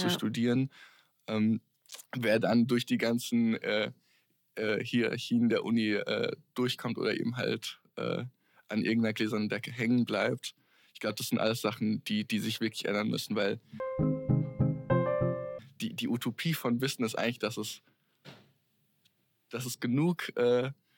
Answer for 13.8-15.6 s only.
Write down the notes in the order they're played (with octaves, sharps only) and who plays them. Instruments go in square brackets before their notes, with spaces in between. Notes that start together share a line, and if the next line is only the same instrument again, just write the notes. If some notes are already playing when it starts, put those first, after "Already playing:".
Already playing: [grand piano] C5
[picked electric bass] D#3 G#3 C4
C3 D#3 G#3 C4
C3 D#3 G#3 C4
[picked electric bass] C3 F3 C4 [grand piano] C5
[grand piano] D5
[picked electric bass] C3 F3 C4